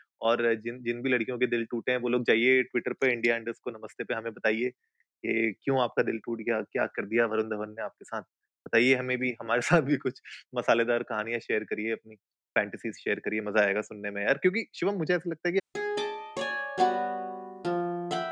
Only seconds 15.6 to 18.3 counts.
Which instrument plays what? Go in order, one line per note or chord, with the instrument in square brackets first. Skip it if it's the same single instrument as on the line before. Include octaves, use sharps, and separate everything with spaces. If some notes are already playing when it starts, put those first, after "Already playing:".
[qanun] G#4
D#5 A5 D6
C#5 D5 G#5
G3 B3 F#4 F#5
F3
E5 F#5 G5 B5